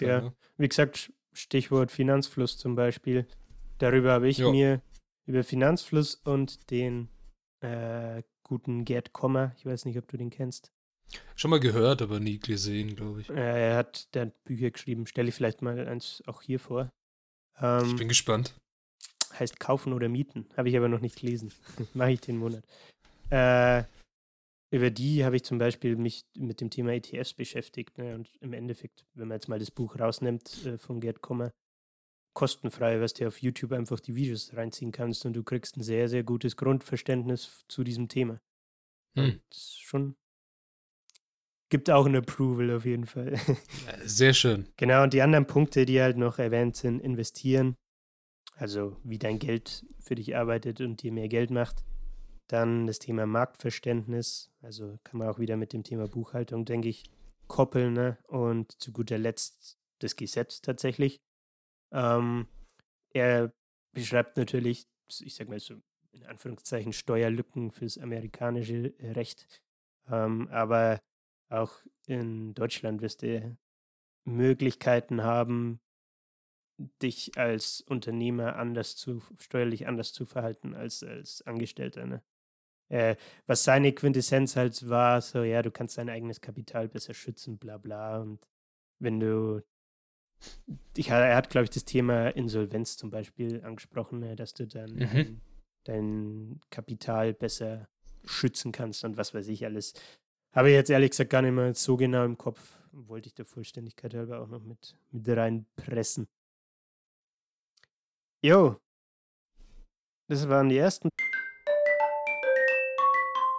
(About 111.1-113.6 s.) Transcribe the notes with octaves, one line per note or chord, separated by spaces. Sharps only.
C7
G6
D5
B6
A5
D7
C5
A#6
E7
C#6
B6
C6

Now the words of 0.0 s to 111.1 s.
ja. Halt, ne? Wie gesagt, Stichwort Finanzfluss zum Beispiel. Darüber habe ich jo. mir über Finanzfluss und den äh, guten Gerd Kommer, ich weiß nicht, ob du den kennst, Schon mal gehört, aber nie gesehen, glaube ich. er hat, der hat Bücher geschrieben. Stelle ich vielleicht mal eins auch hier vor. Ähm, ich bin gespannt. Heißt Kaufen oder Mieten. Habe ich aber noch nicht gelesen. Mache ich den Monat. Äh, über die habe ich zum Beispiel mich mit dem Thema ETFs beschäftigt. Ne? Und im Endeffekt, wenn man jetzt mal das Buch rausnimmt äh, von Gerd Kommer, kostenfrei, was du auf YouTube einfach die Videos reinziehen kannst und du kriegst ein sehr, sehr gutes Grundverständnis zu diesem Thema. Hm. Das ist schon gibt auch ein Approval auf jeden Fall. Sehr schön. Genau, und die anderen Punkte, die halt noch erwähnt sind, investieren, also wie dein Geld für dich arbeitet und dir mehr Geld macht. Dann das Thema Marktverständnis, also kann man auch wieder mit dem Thema Buchhaltung, denke ich, koppeln. Ne? Und zu guter Letzt das Gesetz tatsächlich. Ähm, er beschreibt natürlich, ich sag mal so in Anführungszeichen, Steuerlücken fürs amerikanische Recht. Ähm, aber auch in Deutschland wirst du Möglichkeiten haben, dich als Unternehmer anders zu, steuerlich anders zu verhalten als als Angestellter. Ne? Äh, was seine Quintessenz halt war, so, ja, du kannst dein eigenes Kapital besser schützen, bla bla. Und wenn du, ich, er hat, glaube ich, das Thema Insolvenz zum Beispiel angesprochen, ne, dass du dann mhm. dein, dein Kapital besser schützen kannst und was weiß ich alles. Habe ich jetzt ehrlich gesagt gar nicht mehr so genau im Kopf. Wollte ich der Vollständigkeit halber auch noch mit, mit reinpressen. Jo. Das waren die ersten